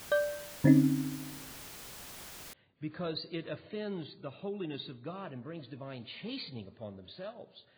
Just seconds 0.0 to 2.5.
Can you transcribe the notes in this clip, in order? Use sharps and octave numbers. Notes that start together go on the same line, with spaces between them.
D5 G6
D3 C4 C#4 D#4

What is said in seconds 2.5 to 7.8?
because it offends the holiness of God and brings divine chastening upon themselves.